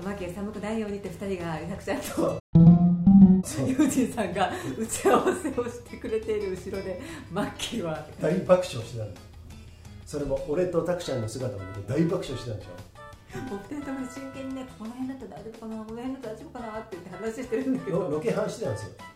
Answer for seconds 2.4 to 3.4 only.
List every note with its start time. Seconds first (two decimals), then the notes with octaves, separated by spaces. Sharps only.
2.55 E3
2.67 F3
3.07 G3
3.21 F#3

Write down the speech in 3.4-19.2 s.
そうユージンさんが打ち合わせをしてくれている後ろでマッキーは。大爆笑してたんだそれも俺とタクちゃんの姿を見て大爆笑してたんでしょ。お二人とも真剣にねこの辺だったら大丈夫かなこの辺だったら大丈夫かなって言って話してるんだけど。ロロケハンしてたんですよ